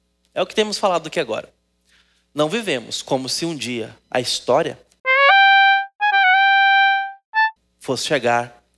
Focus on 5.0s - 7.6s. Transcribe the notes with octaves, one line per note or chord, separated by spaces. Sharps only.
C5
C#5
G5
G#5
G5
F#5
G5
A5